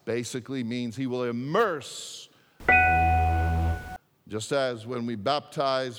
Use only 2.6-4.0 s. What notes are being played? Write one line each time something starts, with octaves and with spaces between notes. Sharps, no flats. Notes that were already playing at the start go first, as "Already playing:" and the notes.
E2 F#5 B6 D#7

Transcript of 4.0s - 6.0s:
just as when we baptize